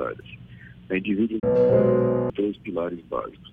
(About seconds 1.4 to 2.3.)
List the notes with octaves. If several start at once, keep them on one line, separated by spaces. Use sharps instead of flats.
B1 B4
B4
B2 G#3 C5